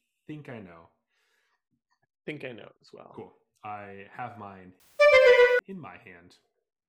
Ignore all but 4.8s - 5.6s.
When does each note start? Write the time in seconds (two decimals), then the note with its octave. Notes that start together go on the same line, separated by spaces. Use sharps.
5.00 D5
5.12 C5
5.25 B4
5.37 B4